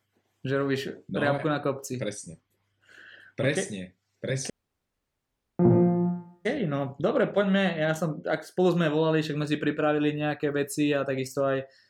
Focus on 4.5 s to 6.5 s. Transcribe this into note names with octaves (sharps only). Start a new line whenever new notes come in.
F3
A#2
F3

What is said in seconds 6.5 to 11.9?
Okay, no dobre, poďme. Ja som, ak spolu sme volali, však sme si pripravili nejaké veci a takisto aj